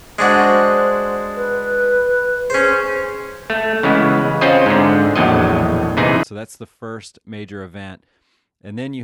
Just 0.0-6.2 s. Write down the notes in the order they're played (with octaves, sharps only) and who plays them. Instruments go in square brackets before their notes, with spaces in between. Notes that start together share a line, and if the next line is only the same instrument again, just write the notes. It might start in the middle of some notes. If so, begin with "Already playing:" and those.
[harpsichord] G#3 D4 F#4 [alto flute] C5
[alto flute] B4
[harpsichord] C#4 C5 [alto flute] G#4
[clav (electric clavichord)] A3
C#3 E3 G#3 B3
C4 C#4 F4 C5 D#5
G#2 D3
A#1 E2 A2 F#3 D#5
C3 E3 D#4 G#4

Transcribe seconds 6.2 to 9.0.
So, that's the first major event. And then you